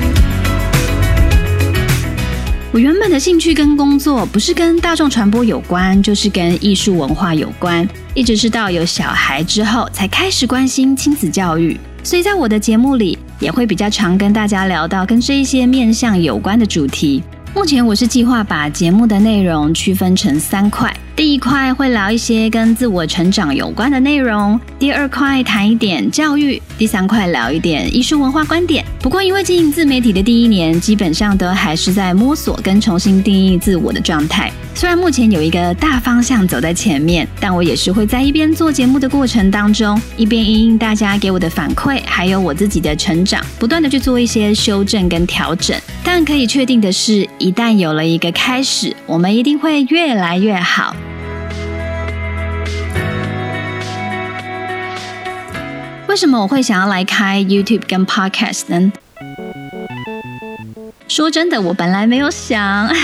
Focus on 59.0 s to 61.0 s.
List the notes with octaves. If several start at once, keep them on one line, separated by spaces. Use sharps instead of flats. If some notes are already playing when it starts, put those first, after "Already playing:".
E5
C#3 F#5
F#3 A3
C#3
F#3 A3
B2 A5
B5
A3 A5
B2
A3
A2
A3